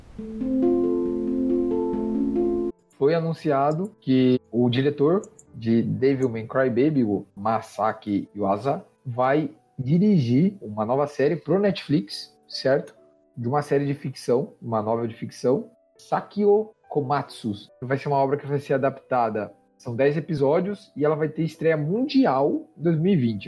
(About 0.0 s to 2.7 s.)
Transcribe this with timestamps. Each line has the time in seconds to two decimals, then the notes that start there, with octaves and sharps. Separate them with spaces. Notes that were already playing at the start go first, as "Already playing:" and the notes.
0.19 A3
0.41 C4
0.62 F4
0.84 A4
1.05 A3
1.27 C4
1.50 F4
1.71 A4
1.93 A3
2.15 C#4
2.36 F4